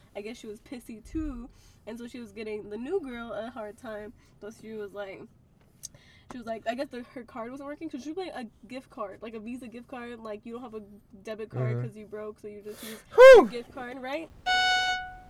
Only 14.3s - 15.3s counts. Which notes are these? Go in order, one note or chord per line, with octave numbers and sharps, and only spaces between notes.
F#5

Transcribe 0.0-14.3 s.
I guess she was pissy too, and so she was getting the new girl a hard time. So she was like, she was like, I guess the, her card wasn't working. So she was playing a gift card, like a Visa gift card. Like you don't have a debit card mm-hmm. because you broke, so you just use a gift card, right?